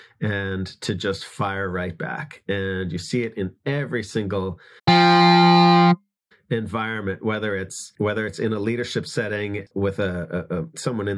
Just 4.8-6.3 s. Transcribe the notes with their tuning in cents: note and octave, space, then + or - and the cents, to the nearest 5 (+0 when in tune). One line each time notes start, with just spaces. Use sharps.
F3 -5 G5 +40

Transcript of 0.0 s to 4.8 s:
and to just fire right back. And you see it in every single